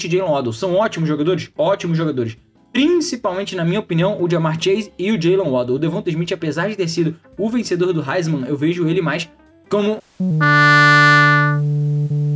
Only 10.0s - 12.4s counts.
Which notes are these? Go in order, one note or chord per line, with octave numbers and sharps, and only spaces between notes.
F#3
D#3
D3 D4
D3